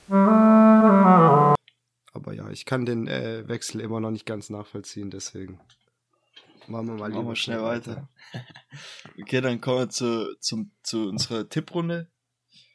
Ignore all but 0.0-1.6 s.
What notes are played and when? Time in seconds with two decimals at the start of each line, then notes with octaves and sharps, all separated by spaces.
0.10 G3
0.27 A3
0.82 A3
0.89 G3
1.04 F#3
1.19 E3
1.28 C#3
1.34 D3